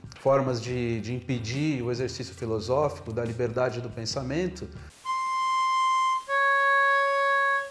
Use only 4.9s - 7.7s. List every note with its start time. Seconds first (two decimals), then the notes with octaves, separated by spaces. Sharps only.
5.05 C6
6.28 C#5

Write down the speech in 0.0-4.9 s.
formas de, de, impedir o exercício filosófico, da liberdade do pensamento,